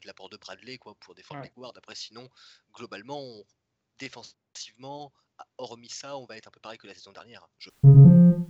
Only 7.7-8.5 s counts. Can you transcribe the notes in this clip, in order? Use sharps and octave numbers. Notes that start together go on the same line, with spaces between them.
C#3
C#3
F3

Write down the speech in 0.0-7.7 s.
être l'apport de Bradley quoi, pour défendre les guards. Après, sinon, globalement, défensivement, hormis ça, on va être un peu pareil que la saison dernière, je